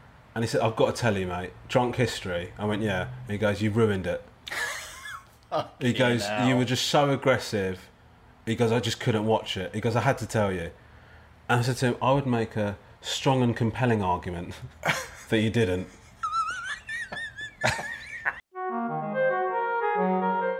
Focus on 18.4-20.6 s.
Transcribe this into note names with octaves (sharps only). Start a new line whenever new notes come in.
F#4
A#3
D#3
G#3
C5
F#4
A#4
G#4
F#3
A#4
C5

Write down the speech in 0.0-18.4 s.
and he said, "I've got to tell you, mate, drunk history." I went, "Yeah." And he goes, "You ruined it." he goes, hell. "You were just so aggressive." He goes, "I just couldn't watch it." He goes, "I had to tell you." And I said to him, "I would make a strong and compelling argument that you didn't."